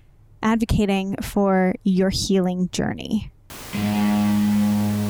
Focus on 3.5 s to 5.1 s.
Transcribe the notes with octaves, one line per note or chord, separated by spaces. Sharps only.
G#2 G#3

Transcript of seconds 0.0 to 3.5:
advocating for your healing journey